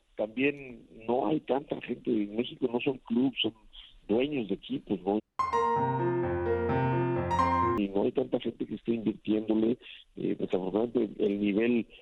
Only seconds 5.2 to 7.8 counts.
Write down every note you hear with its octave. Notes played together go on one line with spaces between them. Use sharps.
C6
A#3 A#5
C3
F3
F2
A#3
C3
F3
F2
A#5
C4 C6
A#2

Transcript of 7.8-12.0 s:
Y no hay tanta gente que esté invirtiéndole. Eh, desafortunadamente, el nivel